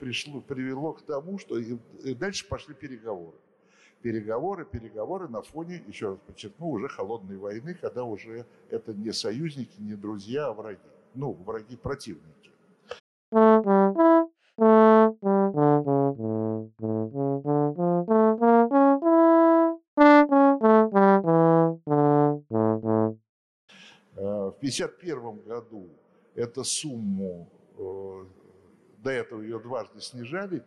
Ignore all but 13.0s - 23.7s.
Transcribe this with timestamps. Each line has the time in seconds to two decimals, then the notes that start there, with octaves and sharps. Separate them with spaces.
13.34 A3
13.66 G3
13.97 E4
14.61 A3
15.24 G3
15.55 D3
15.87 C#3
16.18 A2
16.81 A2
17.14 C#3
17.46 D3
17.78 F3
18.09 A3
18.40 A#3
18.71 C#4
19.04 E4
19.98 D4
20.31 C#4
20.62 A3
20.94 G3
21.25 E3
21.88 D3
22.52 A2
22.84 A2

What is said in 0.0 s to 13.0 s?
пришло, привело к тому, что и дальше пошли переговоры. Переговоры, переговоры на фоне, еще раз подчеркну, уже холодной войны, когда уже это не союзники, не друзья, а враги. Ну, враги противники.